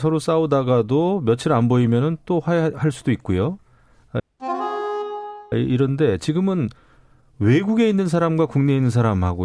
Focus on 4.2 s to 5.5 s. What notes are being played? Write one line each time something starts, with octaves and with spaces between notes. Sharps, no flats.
C4
F4
F#4
G#4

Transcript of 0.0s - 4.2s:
서로 싸우다가도 며칠 안 보이면은 또 화해할 수도 있고요. 아,